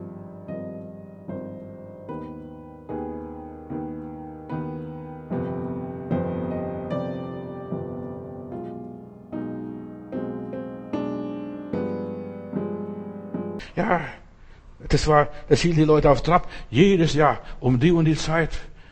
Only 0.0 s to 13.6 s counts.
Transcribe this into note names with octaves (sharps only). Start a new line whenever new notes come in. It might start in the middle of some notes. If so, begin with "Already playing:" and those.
Already playing: G#1 G2 F3
G#1 G2 F3 D#5
G#1 G2 F3 C5
D#2 D#3 B3 B4
D#2 D#3 B3 G#4
D#2 D#3 B3
D#2 D#3 B3 B4
G1 F2 C3 F3 B3
G1 F2 C3 F3 B3 C5
D#5
G1 F2 C3 F3 B3 D5
G1 F2 C3 F3 B3
B1 B2 G#3 F4
B1 B2 G#3 D#4
B1 B2 G#3 C4
C4
B1 B2 G#3 D4
G2 F3 G#3 B3
G2 F3 G#3
G2 F3 G#3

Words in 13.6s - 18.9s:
ja, das war, das hielt die Leute auf Trab. Jedes Jahr um die und die Zeit.